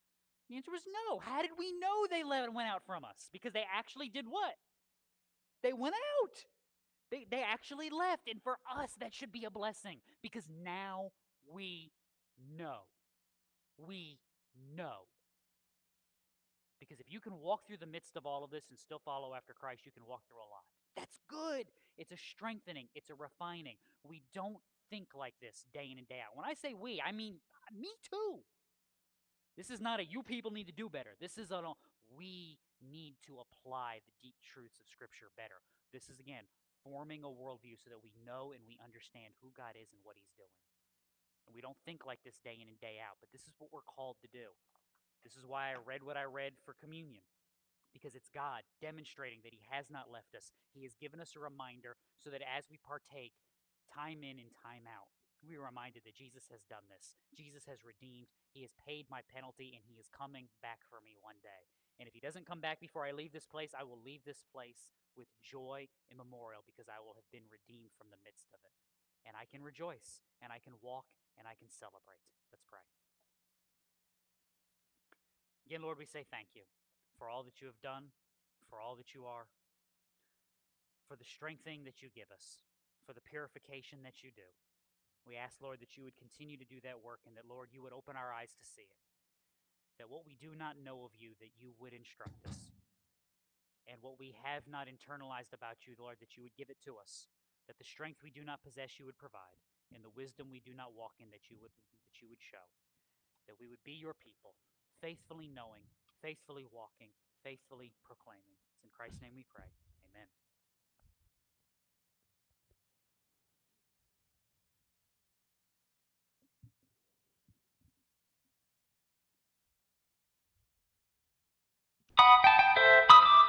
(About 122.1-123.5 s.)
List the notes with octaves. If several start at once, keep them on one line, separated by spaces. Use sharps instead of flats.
F#5 B5 D#6
G5 A5
G5
A4 C5 E5
B5 D#6 E6
D6 E6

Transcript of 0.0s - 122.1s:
The answer was no. How did we know they went out from us? Because they actually did what? They went out. They, they actually left. And for us, that should be a blessing because now we know we know. Because if you can walk through the midst of all of this and still follow after Christ, you can walk through a lot. That's good. It's a strengthening, it's a refining. We don't think like this day in and day out. When I say we, I mean me too. This is not a you people need to do better. This is a oh, we need to apply the deep truths of Scripture better. This is, again, forming a worldview so that we know and we understand who God is and what He's doing. We don't think like this day in and day out, but this is what we're called to do. This is why I read what I read for communion, because it's God demonstrating that He has not left us. He has given us a reminder so that as we partake, time in and time out, we are reminded that Jesus has done this. Jesus has redeemed. He has paid my penalty, and He is coming back for me one day. And if He doesn't come back before I leave this place, I will leave this place with joy and memorial because I will have been redeemed from the midst of it. And I can rejoice and I can walk and I can celebrate. Let's pray. Again, Lord, we say thank you for all that you have done, for all that you are, for the strengthening that you give us, for the purification that you do. We ask, Lord, that you would continue to do that work and that, Lord, you would open our eyes to see it. That what we do not know of you, that you would instruct us. And what we have not internalized about you, Lord, that you would give it to us. That the strength we do not possess, you would provide. And the wisdom we do not walk in, that you would, that you would show. That we would be your people, faithfully knowing, faithfully walking, faithfully proclaiming. It's in Christ's name we pray. Amen.